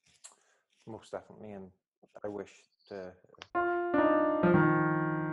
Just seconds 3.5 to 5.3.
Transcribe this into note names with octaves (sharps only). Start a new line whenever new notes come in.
F4
D4
D#4
F3
D#3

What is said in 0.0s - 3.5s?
Most definitely, and I wish the